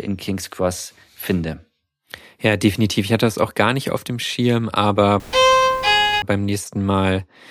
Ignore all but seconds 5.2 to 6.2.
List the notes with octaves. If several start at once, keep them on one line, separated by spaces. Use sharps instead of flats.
C5
G#4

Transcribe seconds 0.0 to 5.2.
in King's Cross finde. Ja, definitiv. Ich hatte das auch gar nicht auf dem Schirm, aber